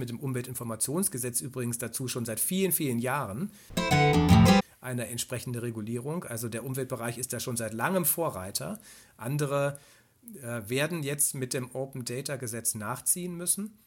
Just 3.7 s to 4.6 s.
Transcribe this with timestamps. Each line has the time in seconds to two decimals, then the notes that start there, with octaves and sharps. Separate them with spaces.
3.77 E4 C5
3.91 D3 B4 F#5
4.13 E2 D4
4.29 F2 A2 C3 F3
4.45 G3 G4 G#4 B4 C5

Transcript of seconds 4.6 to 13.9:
eine entsprechende Regulierung. Also der Umweltbereich ist da schon seit langem Vorreiter. Andere äh, werden jetzt mit dem Open Data Gesetz nachziehen müssen